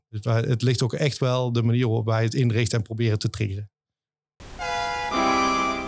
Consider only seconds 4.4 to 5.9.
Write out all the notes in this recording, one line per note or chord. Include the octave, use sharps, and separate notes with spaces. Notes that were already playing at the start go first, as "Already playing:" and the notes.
B4 F5 G#5
G3 G#3 C4 E4 D6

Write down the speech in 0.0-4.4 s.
Dus het ligt ook echt wel de manier waarop wij het inrichten en proberen te triggeren.